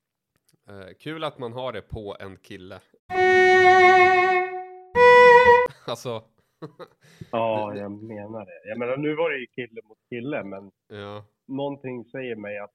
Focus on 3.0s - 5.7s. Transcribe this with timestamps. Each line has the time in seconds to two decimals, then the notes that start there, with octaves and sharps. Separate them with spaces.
3.14 F#4
4.98 B4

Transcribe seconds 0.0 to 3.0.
Eh, Kul att man har det på en kille.